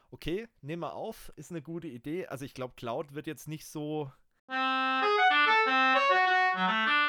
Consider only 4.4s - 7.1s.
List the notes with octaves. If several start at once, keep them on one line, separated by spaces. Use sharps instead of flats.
C4
G#4
F#5
D4
A4
C4
C#5
F#4
F#4
F#3
A3
D4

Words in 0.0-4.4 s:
Okay, nehmen wir auf, ist eine gute Idee. Also ich glaube, Cloud wird jetzt nicht so,